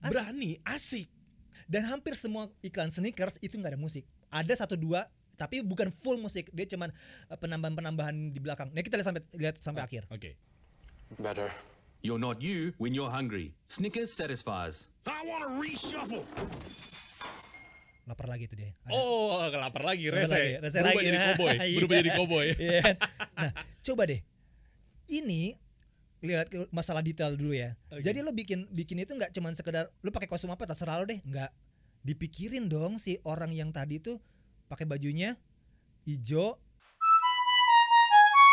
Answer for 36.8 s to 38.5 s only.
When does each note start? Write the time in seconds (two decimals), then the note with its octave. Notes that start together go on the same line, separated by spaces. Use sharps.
37.01 E6
37.22 B5
37.44 B5
37.67 A#5
37.89 A#5
38.10 G#5
38.33 C#6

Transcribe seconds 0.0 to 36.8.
Asik. berani asik. Dan hampir semua iklan sneakers itu nggak ada musik. Ada satu dua tapi bukan full musik. Dia cuman eh, penambahan-penambahan di belakang. Nah, kita lihat sampai lihat sampai akhir. Oke. Better. You're not you when you're hungry. Snickers satisfies. I want to reshuffle. Lapar lagi tuh dia. Ada- Oh, lapar lagi, rese. lagi, rese berubah lagi. jadi Nah, koboi, iya. berubah jadi koboi. Iya kan? Nah, coba deh. Ini lihat masalah detail dulu ya. Oke. Jadi lo bikin bikin itu nggak cuman sekedar lo pakai kostum apa terserah lo deh, nggak. Dipikirin dong si orang yang tadi tuh pakai bajunya hijau